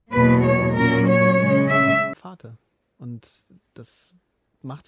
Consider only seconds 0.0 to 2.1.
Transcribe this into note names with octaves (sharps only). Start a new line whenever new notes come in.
E2 B2 F#3 A#3 B4
C#5
A#2 F#3 A#3 C#4 A#4
C#5
C#3 G#3 C#4
E5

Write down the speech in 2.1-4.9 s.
Vater. Und das macht